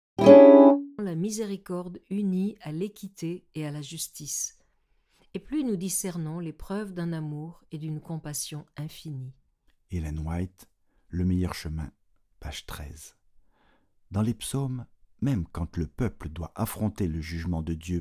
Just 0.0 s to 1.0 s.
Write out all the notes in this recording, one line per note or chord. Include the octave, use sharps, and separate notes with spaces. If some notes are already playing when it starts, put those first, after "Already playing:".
C#4 D4 E4 G4 G#4